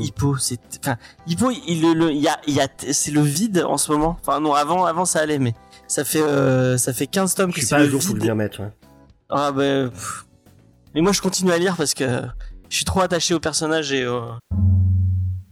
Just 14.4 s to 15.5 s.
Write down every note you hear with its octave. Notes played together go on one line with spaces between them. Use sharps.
F#2 G#3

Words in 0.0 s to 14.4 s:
Hippo c'est enfin Hippo il le- y a il y a c'est le vide en ce moment enfin non avant avant ça allait mais ça fait euh, ça fait 15 tomes Je que c'est le jour, faut le vide bien mettre. ouais. ah ben pff. mais moi je continue à lire parce que je suis trop attaché au personnage et.